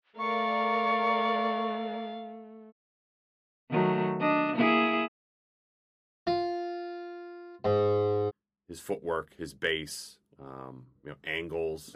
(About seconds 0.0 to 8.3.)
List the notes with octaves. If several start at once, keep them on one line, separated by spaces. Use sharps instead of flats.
A3 A#4 D5 F5 C#6
D#3 F#3 A3
D4 D#5
A#3 E4 G#4
F4
G#2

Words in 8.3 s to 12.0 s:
his footwork, his base, um, you know, angles.